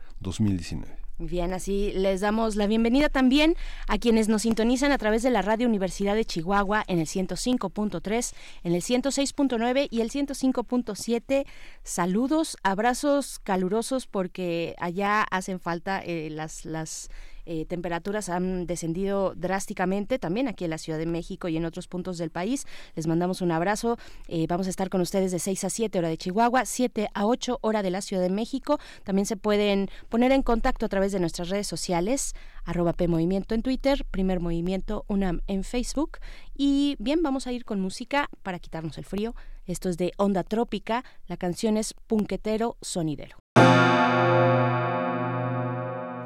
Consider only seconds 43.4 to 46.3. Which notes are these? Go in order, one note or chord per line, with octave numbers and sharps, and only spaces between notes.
B2 F3 C4 F4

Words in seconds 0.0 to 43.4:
2019. Bien, así les damos la bienvenida también a quienes nos sintonizan a través de la Radio Universidad de Chihuahua en el 105.3, en el 106.9 y el 105.7. Saludos, abrazos calurosos porque allá hacen falta eh, las, las eh, temperaturas han descendido drásticamente también aquí en la Ciudad de México y en otros puntos del país. Les mandamos un abrazo. Eh, vamos a estar con ustedes de 6 a 7 hora de Chihuahua, 7 a 8 hora de la Ciudad de México. También se pueden poner en contacto a través de nuestras redes sociales, arroba PMovimiento en Twitter, Primer Movimiento UNAM en Facebook. Y bien, vamos a ir con música para quitarnos el frío. Esto es de Onda Trópica. La canción es Punquetero Sonidero.